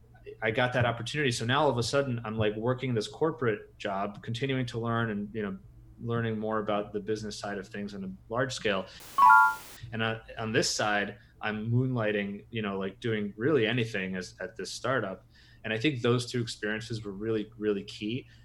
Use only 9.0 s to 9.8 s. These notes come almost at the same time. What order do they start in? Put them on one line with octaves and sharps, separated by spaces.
C#6 B5 A5 F6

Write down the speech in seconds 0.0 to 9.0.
I got that opportunity. So now all of a sudden, I'm like working this corporate job, continuing to learn and you know learning more about the business side of things on a large scale.